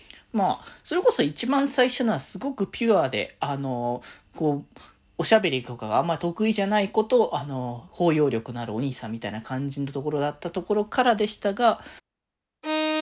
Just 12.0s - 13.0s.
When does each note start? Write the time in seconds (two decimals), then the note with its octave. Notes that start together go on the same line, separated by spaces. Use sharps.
12.65 D#4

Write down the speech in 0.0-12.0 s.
まあ、それこそ一番最初のはすごくピュアで、あの、こう、おしゃべりとかがあんま得意じゃないこと、あの、包容力のあるお兄さんみたいな感じのところだったところからでしたが、